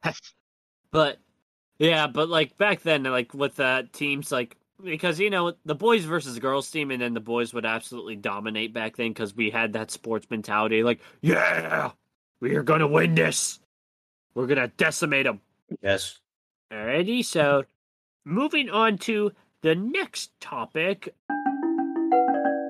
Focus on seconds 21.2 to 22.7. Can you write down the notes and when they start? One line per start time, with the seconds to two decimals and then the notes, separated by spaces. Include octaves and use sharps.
21.30 D4
21.46 C#4
21.63 E4
21.78 C#4
21.96 E4
22.12 B4 F#5
22.28 C#4
22.34 D5
22.45 C#4 D5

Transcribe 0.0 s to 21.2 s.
but yeah, but like back then, like with uh, teams, like because you know the boys versus girls team, and then the boys would absolutely dominate back then because we had that sports mentality. Like, yeah, we are gonna win this. We're gonna decimate them. Yes. Alrighty, so moving on to the next topic.